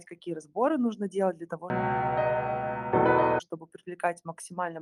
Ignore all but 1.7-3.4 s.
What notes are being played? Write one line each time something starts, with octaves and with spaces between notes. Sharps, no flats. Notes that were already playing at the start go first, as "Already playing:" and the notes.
Already playing: C#2 B2 F#3
D#5
E2 B2 F#3 A4
B4
D#5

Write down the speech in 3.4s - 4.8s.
чтобы привлекать максимально